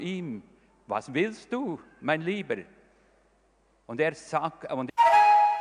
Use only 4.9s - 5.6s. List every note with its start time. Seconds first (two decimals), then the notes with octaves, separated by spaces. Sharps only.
4.98 A#5
5.04 E5
5.10 G#5